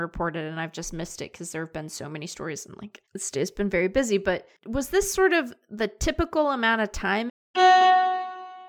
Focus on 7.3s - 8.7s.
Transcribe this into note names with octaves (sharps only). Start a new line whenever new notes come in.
F#4